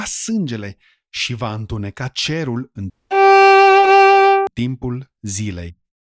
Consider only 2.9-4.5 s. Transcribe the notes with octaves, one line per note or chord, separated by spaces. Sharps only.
G4
G4